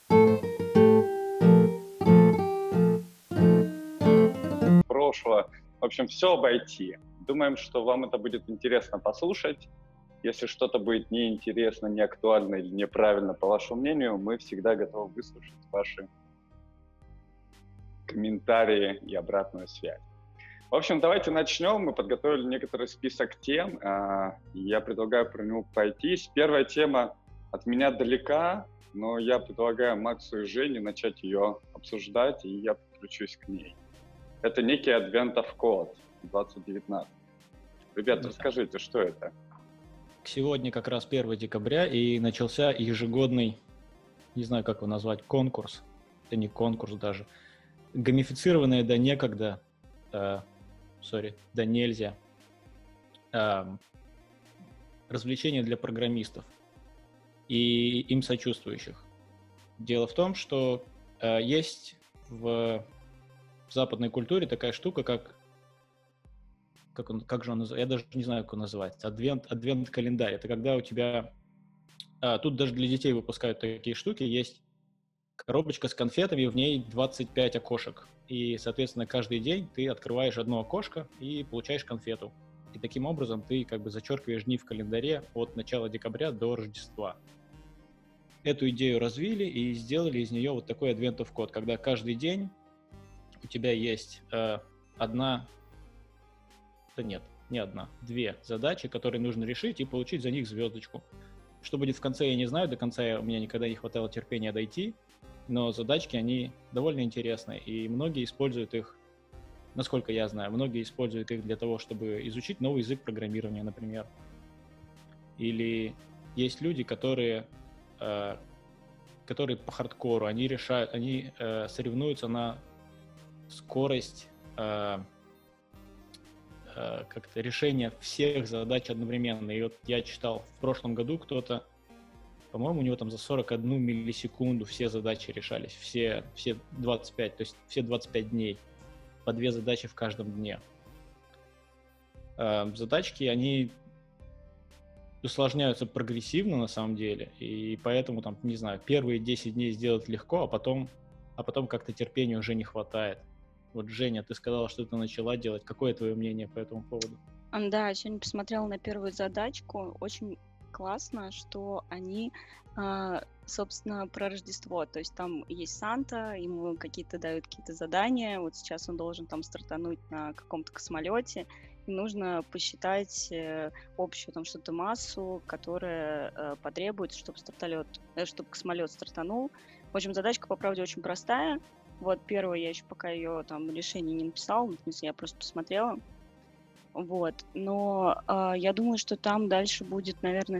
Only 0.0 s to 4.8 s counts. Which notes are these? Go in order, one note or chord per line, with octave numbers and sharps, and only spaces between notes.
A2 A3 A4
C5
A#4
A#4
A2 A3 G4
A#2 F3 A3 A#4
G4
A#2 F3 A3 A4
A4
G4
A#2 F3 A3
F4
A#2 F3 A3 D#4
C3 F3 A3 D4
C4
C4
D#4
D4
A#3
F3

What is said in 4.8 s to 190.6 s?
прошлого. В общем, все обойти. Думаем, что вам это будет интересно послушать. Если что-то будет неинтересно, неактуально или неправильно, по вашему мнению, мы всегда готовы выслушать ваши комментарии и обратную связь. В общем, давайте начнем. Мы подготовили некоторый список тем. А, я предлагаю про него пройтись. Первая тема от меня далека, но я предлагаю Максу и Жене начать ее обсуждать, и я подключусь к ней. Это некий Advent of Code 2019. Ребята, да. расскажите, что это? Сегодня как раз 1 декабря, и начался ежегодный, не знаю, как его назвать, конкурс. Это не конкурс даже– гамифицированное да некогда, э, сори, да нельзя, э, развлечение для программистов и им сочувствующих. Дело в том, что э, есть в, в западной культуре такая штука, как как, он, как же он называется, я даже не знаю, как он называется, адвент, адвент календарь. Это когда у тебя, а, тут даже для детей выпускают такие штуки, есть коробочка с конфетами, в ней 25 окошек. И, соответственно, каждый день ты открываешь одно окошко и получаешь конфету. И таким образом ты как бы зачеркиваешь дни в календаре от начала декабря до Рождества. Эту идею развили и сделали из нее вот такой адвентов код, когда каждый день у тебя есть э, одна, да нет, не одна, две задачи, которые нужно решить и получить за них звездочку. Что будет в конце, я не знаю, до конца у меня никогда не хватало терпения дойти, но задачки, они довольно интересные, и многие используют их, насколько я знаю, многие используют их для того, чтобы изучить новый язык программирования, например. Или есть люди, которые, э, которые по хардкору, они решают, они э, соревнуются на скорость э, э, как-то решения всех задач одновременно. И вот я читал в прошлом году кто-то по-моему, у него там за 41 миллисекунду все задачи решались, все, все 25, то есть все 25 дней, по две задачи в каждом дне. Э, задачки, они усложняются прогрессивно на самом деле, и поэтому, там, не знаю, первые 10 дней сделать легко, а потом, а потом как-то терпения уже не хватает. Вот, Женя, ты сказала, что ты начала делать. Какое твое мнение по этому поводу? Да, сегодня посмотрела на первую задачку. Очень классно, что они, а, собственно, про Рождество. То есть там есть Санта, ему какие-то дают какие-то задания. Вот сейчас он должен там стартануть на каком-то космолете, и нужно посчитать э, общую там что-то массу, которая э, потребуется, чтобы стартолет, э, чтобы космолет стартанул. В общем, задачка, по правде, очень простая. Вот первое, я еще пока ее там решение не смысле, я просто посмотрела. Вот. Но э, я думаю, что там дальше будет, наверное,